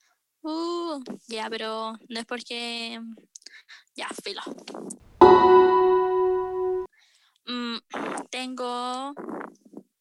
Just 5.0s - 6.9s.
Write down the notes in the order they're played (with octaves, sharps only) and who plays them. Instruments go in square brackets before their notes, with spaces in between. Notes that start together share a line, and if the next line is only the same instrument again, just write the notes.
[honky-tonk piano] F#4 B5